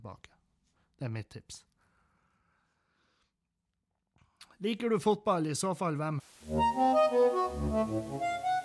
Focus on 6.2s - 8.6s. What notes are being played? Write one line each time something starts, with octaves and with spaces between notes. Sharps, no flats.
D#2
A#5
C4
D#5
B3
F#4
D2
A3
A2
C#3
F5
F#5